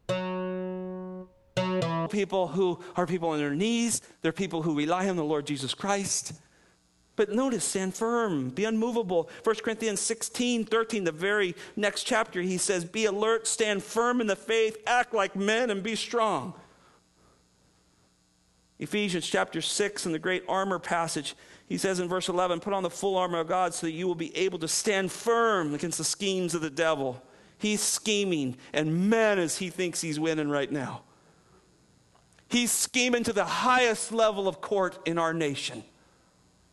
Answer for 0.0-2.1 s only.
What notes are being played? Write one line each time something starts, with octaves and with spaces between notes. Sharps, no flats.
F#3
F#3
E3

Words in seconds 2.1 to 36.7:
people who are people on their knees. They're people who rely on the Lord Jesus Christ. But notice, stand firm, be unmovable. 1 Corinthians 16, 13, the very next chapter, he says, Be alert, stand firm in the faith, act like men, and be strong. Ephesians chapter 6, in the great armor passage, he says in verse 11, Put on the full armor of God so that you will be able to stand firm against the schemes of the devil. He's scheming, and man, as he thinks he's winning right now. He's scheming to the highest level of court in our nation.